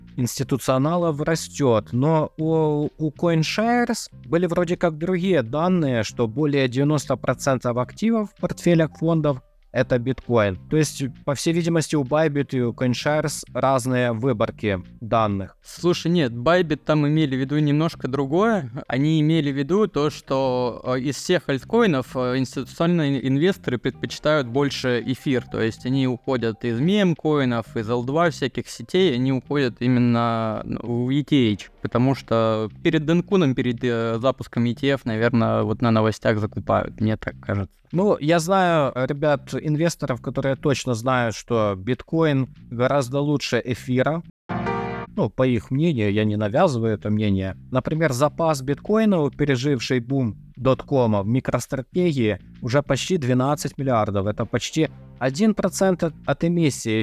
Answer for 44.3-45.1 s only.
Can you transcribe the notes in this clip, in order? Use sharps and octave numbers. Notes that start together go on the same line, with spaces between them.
C2 A#2 F3
G4 A#4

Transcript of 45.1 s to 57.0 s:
Ну, по их мнению, я не навязываю это мнение. Например, запас биткоина, переживший бум доткома в микростратегии, уже почти 12 миллиардов. Это почти 1% от эмиссии.